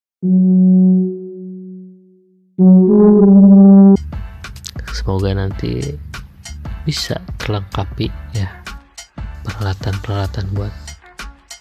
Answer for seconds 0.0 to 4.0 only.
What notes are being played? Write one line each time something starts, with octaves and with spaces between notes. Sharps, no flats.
F#3
F#3
G#3
G3